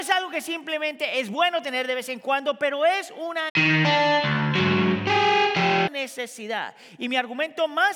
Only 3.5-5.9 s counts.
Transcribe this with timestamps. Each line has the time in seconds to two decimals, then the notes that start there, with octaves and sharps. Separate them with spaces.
3.57 D#3
3.85 D4
4.24 D2
4.55 G#2 F#3
5.07 G4 G#4
5.56 F3 G4